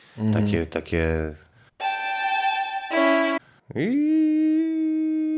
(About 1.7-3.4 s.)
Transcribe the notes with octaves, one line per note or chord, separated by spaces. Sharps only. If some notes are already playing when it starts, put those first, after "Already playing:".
G5 A5
C#4 E4